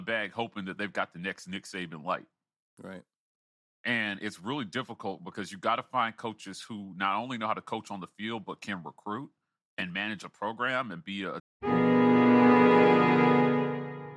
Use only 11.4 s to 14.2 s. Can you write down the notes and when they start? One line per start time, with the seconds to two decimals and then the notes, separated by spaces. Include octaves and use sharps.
11.65 B2 D3 F3 B3 G#4 A#4